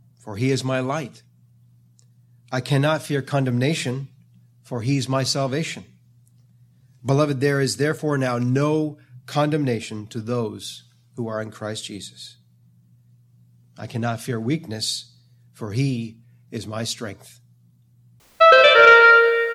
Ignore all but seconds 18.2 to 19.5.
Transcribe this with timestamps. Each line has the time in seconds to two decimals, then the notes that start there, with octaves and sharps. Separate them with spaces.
18.41 E5
18.52 C5
18.64 D5
18.75 A#4
18.86 A#4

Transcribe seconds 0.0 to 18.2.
for he is my light. I cannot fear condemnation, for he is my salvation. Beloved, there is therefore now no condemnation to those who are in Christ Jesus. I cannot fear weakness, for he is my strength.